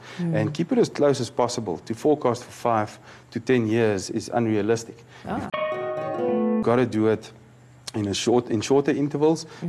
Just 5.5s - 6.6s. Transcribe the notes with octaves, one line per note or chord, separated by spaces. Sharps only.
D#5 C#6
D#3 F#4
D#3 C#5
B3 F4
A3